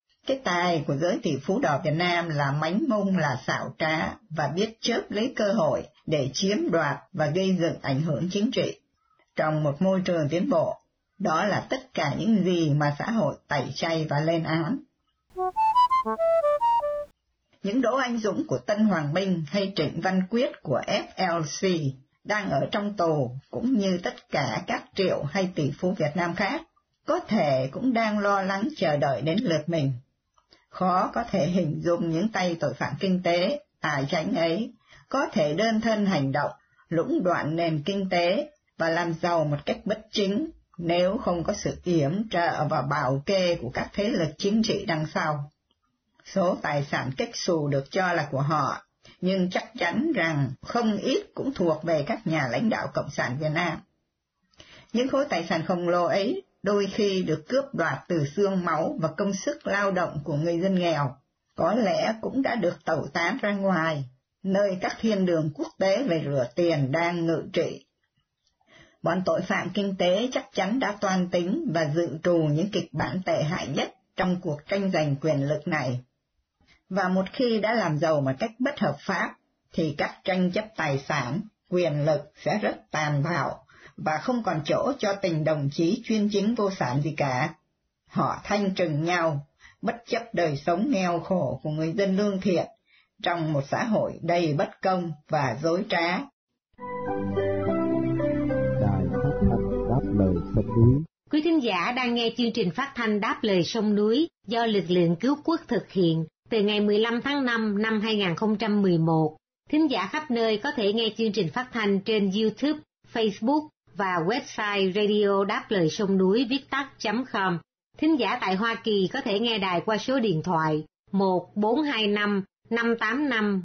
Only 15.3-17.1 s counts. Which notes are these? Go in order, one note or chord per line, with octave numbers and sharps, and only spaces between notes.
F#4
A5
B5
C6
A3
E5
D5
A#5
D5